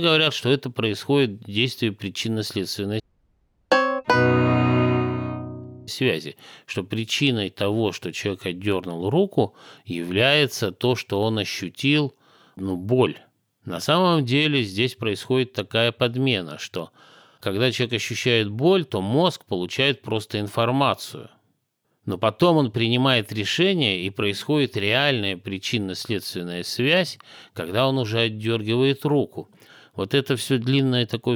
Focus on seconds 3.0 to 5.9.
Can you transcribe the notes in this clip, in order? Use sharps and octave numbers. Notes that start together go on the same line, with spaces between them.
C4 C#5
F#2 B2 D#4 B4